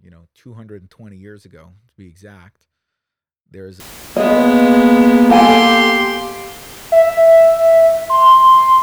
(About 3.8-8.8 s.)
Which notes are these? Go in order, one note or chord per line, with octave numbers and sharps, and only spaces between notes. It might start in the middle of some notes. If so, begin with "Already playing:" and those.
G#3 A#3 B3 D#5
G4 A4 F5 G#5 C6
E5
C6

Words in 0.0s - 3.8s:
you know 220 years ago to be exact. There's